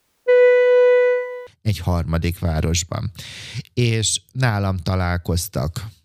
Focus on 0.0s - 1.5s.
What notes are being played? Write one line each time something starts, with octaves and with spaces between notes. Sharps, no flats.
B4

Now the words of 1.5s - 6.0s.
egy harmadik városban. És nálam találkoztak